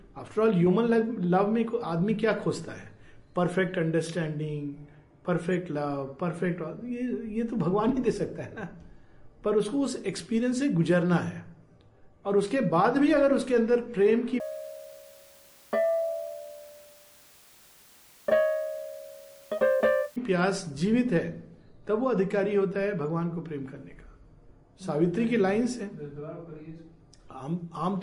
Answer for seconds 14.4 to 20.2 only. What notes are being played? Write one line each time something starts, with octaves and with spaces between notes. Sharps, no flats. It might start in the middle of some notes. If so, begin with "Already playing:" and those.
Already playing: C#5 D#5
D5 E5
D5
C#5 D#5
D#5
C5 D5
C5 D5